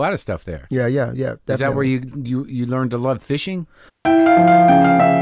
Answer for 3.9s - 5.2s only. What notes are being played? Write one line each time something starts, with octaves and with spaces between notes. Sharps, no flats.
E4 G5
F5
F3
F5
C#3 G5
F5
C#3 E5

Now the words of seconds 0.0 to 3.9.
lot of stuff there. yeah yeah yeah Is that where you you you learned to love fishing?